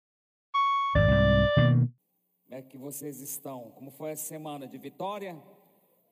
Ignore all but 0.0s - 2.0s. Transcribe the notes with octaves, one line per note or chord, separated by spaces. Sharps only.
C#6
G#1 F2 D5
C2 G#2
B2 D#3 A#3